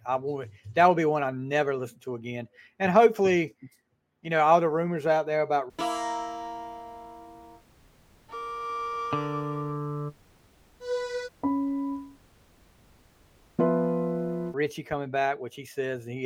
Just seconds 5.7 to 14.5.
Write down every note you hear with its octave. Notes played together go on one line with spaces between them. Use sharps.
A#3 E4
A#4 D6
D3
B4
C#4 B5
F3 B3 F4 B4 E5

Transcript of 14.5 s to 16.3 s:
Richie coming back, which he says he